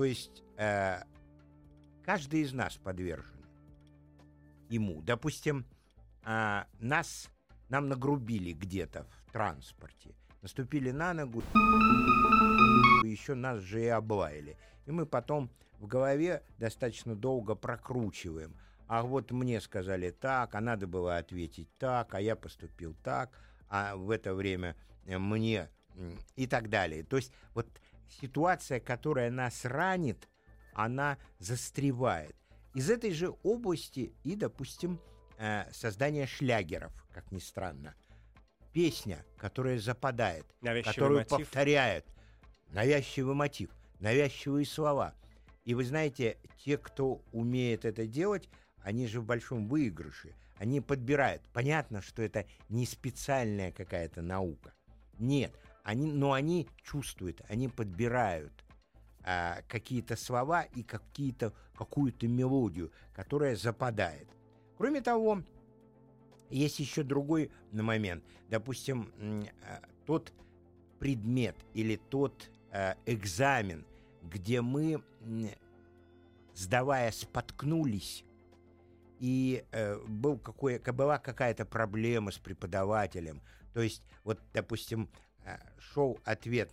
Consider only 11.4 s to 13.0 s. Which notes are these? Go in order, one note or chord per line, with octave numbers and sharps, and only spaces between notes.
A3 D#6
A3
E6
B2
B2 D#6
A3
E6
A3
B2 D#6
B2
C#6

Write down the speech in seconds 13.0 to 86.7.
еще нас же и облаяли. И мы потом в голове достаточно долго прокручиваем. А вот мне сказали так, а надо было ответить так, а я поступил так, а в это время э, мне и так далее. То есть вот ситуация, которая нас ранит, она застревает. Из этой же области и, допустим, э, создание шлягеров, как ни странно. Песня, которая западает, Навязчивый которую мотив. повторяют. Навязчивый мотив, навязчивые слова. И вы знаете, те, кто умеет это делать, они же в большом выигрыше. Они подбирают. Понятно, что это не специальная какая-то наука. Нет, они, но они чувствуют, они подбирают а, какие-то слова и какие-то, какую-то мелодию, которая западает. Кроме того, есть еще другой момент. Допустим, а, тот предмет или тот а, экзамен, где мы, сдавая, споткнулись, и э, был какой, была какая-то проблема с преподавателем. То есть, вот, допустим, э, шел ответ